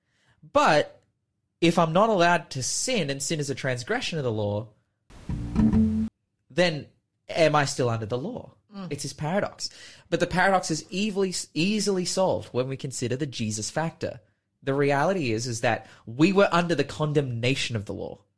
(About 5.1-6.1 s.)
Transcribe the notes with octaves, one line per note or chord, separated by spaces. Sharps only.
D1 A#1
A#1 A3
F2 A3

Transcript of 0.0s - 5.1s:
But if I'm not allowed to sin and sin is a transgression of the law,